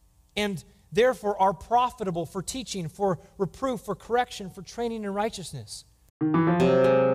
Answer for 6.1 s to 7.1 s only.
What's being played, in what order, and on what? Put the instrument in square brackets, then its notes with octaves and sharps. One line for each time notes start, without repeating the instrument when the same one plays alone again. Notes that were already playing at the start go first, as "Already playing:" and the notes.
[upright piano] D#3
E3
F3
[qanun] C3 [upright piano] F#3
[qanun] G#3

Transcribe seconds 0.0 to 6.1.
and therefore are profitable for teaching, for reproof, for correction, for training in righteousness.